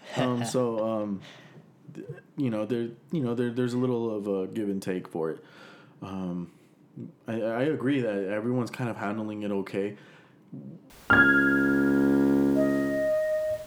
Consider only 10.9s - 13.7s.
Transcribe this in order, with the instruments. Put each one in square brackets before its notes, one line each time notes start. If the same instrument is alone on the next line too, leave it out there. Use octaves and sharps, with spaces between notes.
[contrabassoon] C#2 [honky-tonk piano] F6 G#6
[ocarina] D#5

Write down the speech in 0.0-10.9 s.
um, so um, you know there you know there there's a little of a give and take for it. Um, I, I agree that everyone's kind of handling it okay.